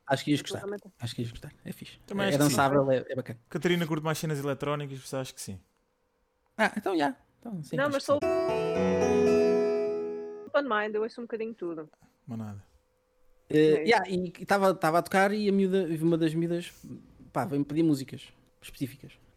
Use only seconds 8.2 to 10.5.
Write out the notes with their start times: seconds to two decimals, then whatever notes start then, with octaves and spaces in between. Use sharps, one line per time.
8.22 E4 F#4
8.48 E3 A4
8.75 F#2 B4
9.01 B3 G#4
9.27 E4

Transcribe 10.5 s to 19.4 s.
open mind, eu ouço um bocadinho de tudo. Mas nada. Eh, É yeah, e estava a tocar e a miúda, uma das miúdas pá, veio-me pedir músicas específicas.